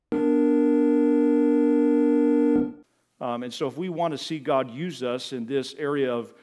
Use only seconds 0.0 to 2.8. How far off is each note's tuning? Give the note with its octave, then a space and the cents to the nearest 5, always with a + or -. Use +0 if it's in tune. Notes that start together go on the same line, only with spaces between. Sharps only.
B3 +0 D4 +0 A#4 +0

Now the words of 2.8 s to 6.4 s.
Um, and so, if we want to see God use us in this area of